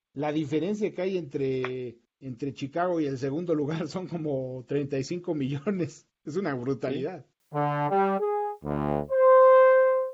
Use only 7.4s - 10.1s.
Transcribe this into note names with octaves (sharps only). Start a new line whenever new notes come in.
D3
G3
G#4
D2
C5